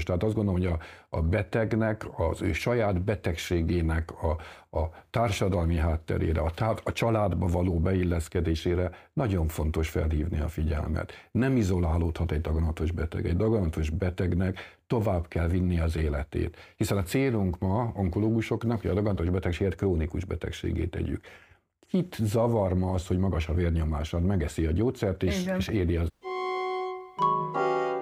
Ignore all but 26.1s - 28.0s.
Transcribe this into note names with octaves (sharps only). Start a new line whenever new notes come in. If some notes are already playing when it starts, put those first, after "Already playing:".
F#4 C6 C#6
D#3 F#3 G#3 B5 C#6
C#4 F#4 G4 B4 D#5 F5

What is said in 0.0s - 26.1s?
Tehát azt gondolom, hogy a, a betegnek, az ő saját betegségének a, a társadalmi hátterére, a, tá- a családba való beilleszkedésére nagyon fontos felhívni a figyelmet. Nem izolálódhat egy daganatos beteg. Egy daganatos betegnek tovább kell vinni az életét. Hiszen a célunk ma onkológusoknak, hogy a daganatos betegséget krónikus betegségét tegyük. Kit zavar ma az, hogy magas a vérnyomásad, megeszi a gyógyszert és, és éli az